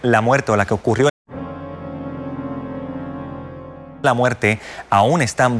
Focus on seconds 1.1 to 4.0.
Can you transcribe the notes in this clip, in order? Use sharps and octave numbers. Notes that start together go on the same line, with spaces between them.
F1 D3 D#3 F3 C4 C#4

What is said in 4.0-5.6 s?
la muerte aún están